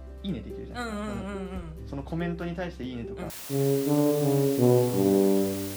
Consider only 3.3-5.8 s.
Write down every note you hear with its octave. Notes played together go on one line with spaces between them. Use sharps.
C#3
D3
C#3
B2
G2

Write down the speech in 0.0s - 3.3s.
いいねできるじゃないですか、うんうんうんうん。そのコメントに対していいねとかうん。